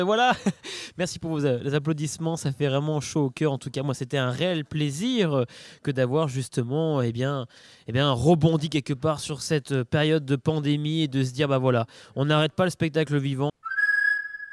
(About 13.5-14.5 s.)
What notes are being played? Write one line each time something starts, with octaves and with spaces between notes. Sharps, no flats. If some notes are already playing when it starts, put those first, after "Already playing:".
E6
G6
G#6